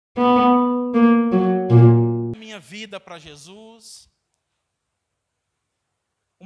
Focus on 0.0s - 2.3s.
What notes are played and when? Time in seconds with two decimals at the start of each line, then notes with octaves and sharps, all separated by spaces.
0.18 B3
0.94 A#3
1.32 F#3
1.70 A#2